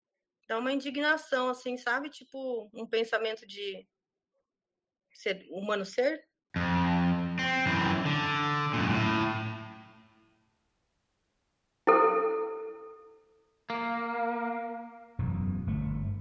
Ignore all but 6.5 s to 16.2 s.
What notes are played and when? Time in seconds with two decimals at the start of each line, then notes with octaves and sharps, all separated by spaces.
6.56 F2
7.39 C4
7.66 F#2 E3
8.06 D3
8.73 F#2 A#2
8.89 A2
11.87 E4 A4
13.70 A#3
15.19 E1 F#2 B2 E3
15.67 G1 A3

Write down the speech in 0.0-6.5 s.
dá uma indignação, assim, sabe? Tipo, um pensamento de ser humano ser,